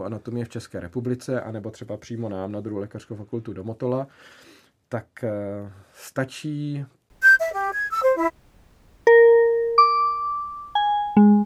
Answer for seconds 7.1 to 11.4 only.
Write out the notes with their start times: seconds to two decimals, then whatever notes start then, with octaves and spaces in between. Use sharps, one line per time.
7.23 G6
7.40 E5
7.54 G4
7.73 G#6
7.91 E6
8.04 C5
8.16 E4
9.07 A#4
9.78 D6
10.75 G#5
11.17 G#3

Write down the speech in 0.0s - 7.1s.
anatomie v České republice, anebo třeba přímo nám na druhou lékařskou fakultu do Motola, tak eh, stačí